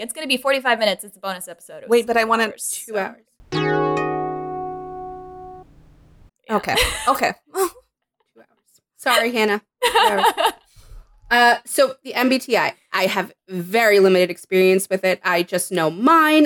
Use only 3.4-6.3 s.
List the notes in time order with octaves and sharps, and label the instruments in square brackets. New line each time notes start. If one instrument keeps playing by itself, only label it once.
[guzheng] D#3 C#4 G#4 [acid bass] F#4
[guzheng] D#5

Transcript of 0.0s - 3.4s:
it's going to be 45 minutes. It's a bonus episode. Wait, but I wanted hours, Two so- hours.